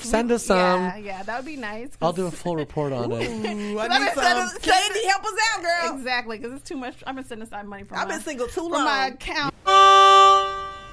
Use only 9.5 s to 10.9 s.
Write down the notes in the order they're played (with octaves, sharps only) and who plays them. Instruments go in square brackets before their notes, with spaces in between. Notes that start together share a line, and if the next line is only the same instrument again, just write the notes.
[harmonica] G4 D5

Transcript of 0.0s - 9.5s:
yes. Send We- us some. Yeah, um, yeah, that would be nice. I'll do a full report on it. Ooh, I need some. it- Kandi, help us out, girl. Exactly, because it's too much. I've been setting aside money for I've my, been single too long for my account,